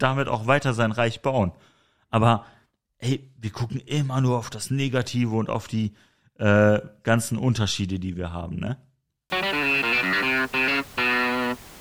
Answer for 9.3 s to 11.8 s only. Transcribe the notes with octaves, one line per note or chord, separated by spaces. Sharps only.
F#3
G3
D3
C#3
A#2
B2
F#2
G2
C3
C3
C#3
B2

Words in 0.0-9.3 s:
damit auch weiter sein Reich bauen. Aber, ey, wir gucken immer nur auf das Negative und auf die äh, ganzen Unterschiede, die wir haben, ne?